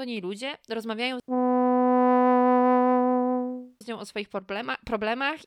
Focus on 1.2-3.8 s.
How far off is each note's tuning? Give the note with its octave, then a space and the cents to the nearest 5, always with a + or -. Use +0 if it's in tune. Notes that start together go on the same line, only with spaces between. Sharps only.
B3 +25